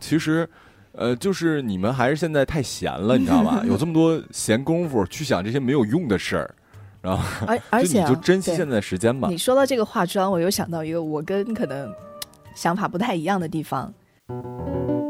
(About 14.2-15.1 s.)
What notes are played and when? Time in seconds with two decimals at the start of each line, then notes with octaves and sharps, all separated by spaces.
14.29 B2
14.44 B2
14.59 E2
14.67 C#4
14.74 B2
14.88 D4